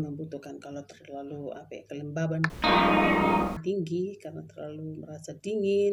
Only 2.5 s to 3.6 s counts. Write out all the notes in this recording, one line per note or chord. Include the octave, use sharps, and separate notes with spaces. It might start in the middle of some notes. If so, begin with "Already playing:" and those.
C#2 G2 F3 D#4